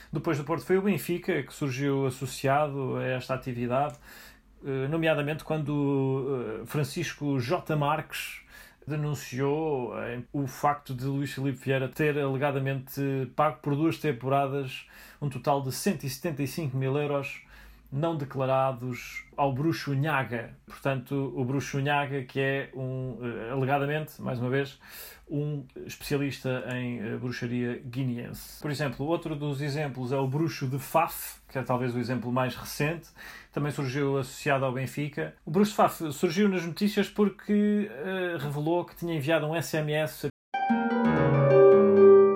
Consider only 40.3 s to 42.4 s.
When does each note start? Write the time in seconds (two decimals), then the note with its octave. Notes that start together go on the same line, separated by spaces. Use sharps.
40.54 G5
40.69 A#3
40.90 B4
41.04 D#2
41.16 C#3
41.34 D5
41.50 G4
41.71 G#2
41.96 G4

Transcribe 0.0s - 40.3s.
depois do Porto, foi o Benfica que surgiu associado a esta atividade. Eh, nomeadamente quando eh, Francisco J. Marques denunciou eh, o facto de Luís Filipe Vieira ter alegadamente pago por duas temporadas um total de 175 mil euros não declarados ao bruxo Nhaga. Portanto, o bruxo Nhaga, que é um, alegadamente, mais uma vez, um especialista em bruxaria guineense. Por exemplo, outro dos exemplos é o bruxo de Faf, que é talvez o exemplo mais recente, também surgiu associado ao Benfica. O Bruce Faf surgiu nas notícias porque uh, revelou que tinha enviado um SMS a